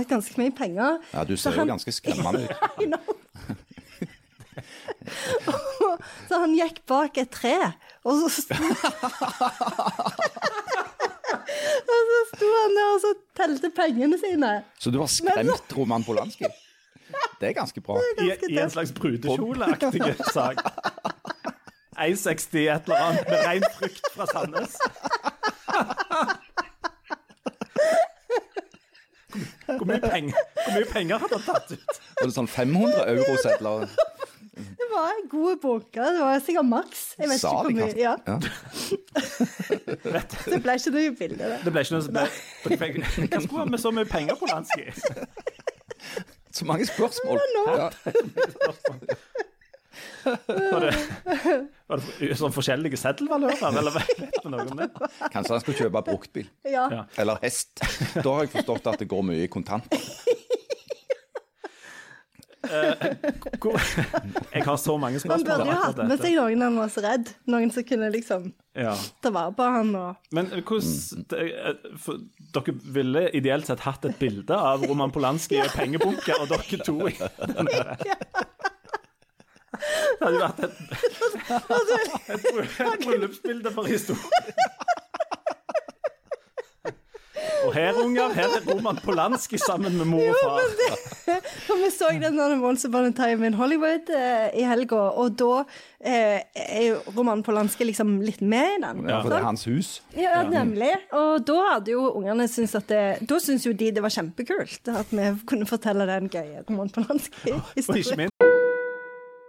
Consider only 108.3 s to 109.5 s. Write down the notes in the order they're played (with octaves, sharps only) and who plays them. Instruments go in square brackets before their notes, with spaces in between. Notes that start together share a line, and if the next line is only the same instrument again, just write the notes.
[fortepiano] B4